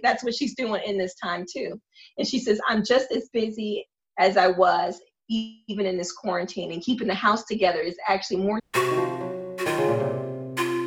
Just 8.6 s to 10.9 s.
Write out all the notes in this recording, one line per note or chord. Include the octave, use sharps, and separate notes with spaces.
C3 F#4
D#3
F3
F#3
F#4
D#3 F4
C#3
A#2
C3
F4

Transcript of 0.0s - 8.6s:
That's what she's doing in this time too. And she says, I'm just as busy as I was even in this quarantine and keeping the house together is actually more